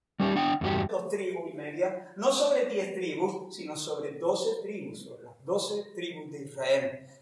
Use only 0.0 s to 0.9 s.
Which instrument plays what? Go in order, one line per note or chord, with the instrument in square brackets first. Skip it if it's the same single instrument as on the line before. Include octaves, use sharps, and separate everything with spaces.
[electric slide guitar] G3 C#4 G4
D4 F#5 G5
E2 G2 F#4 G4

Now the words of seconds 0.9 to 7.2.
dos tribus y media, no sobre diez tribus, sino sobre doce tribus, sobre las doce tribus de Israel.